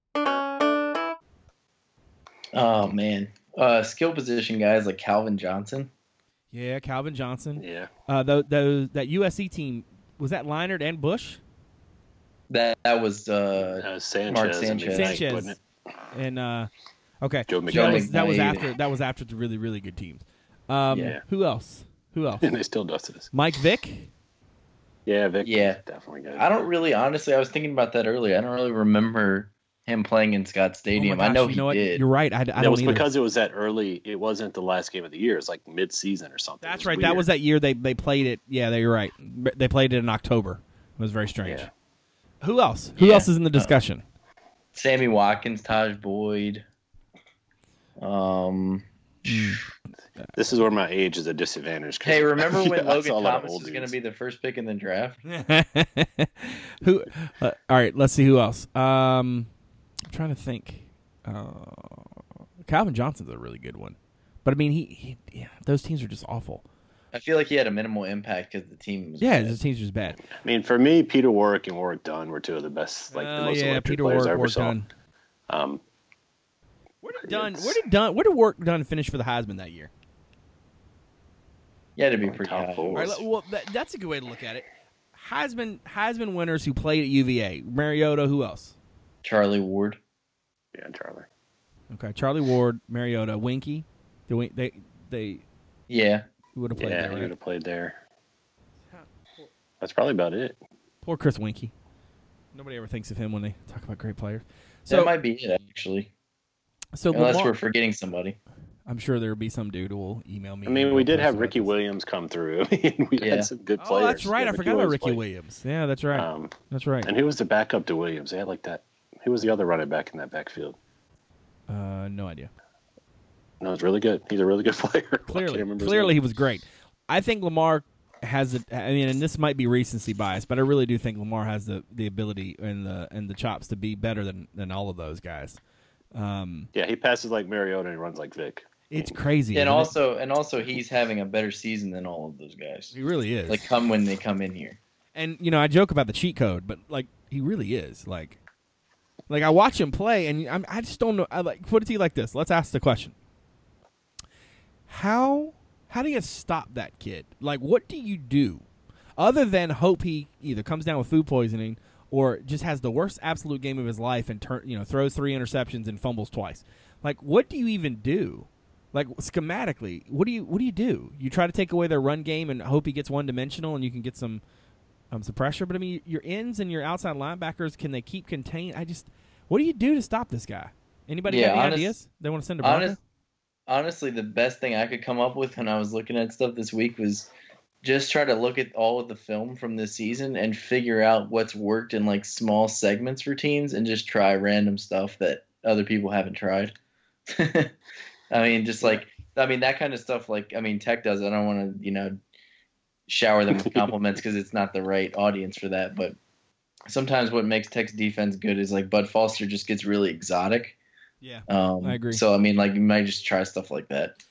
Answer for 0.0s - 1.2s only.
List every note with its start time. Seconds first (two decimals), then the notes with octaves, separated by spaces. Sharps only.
0.15 D4
0.25 B2 C#4
0.60 A3 D4
0.95 E3 E4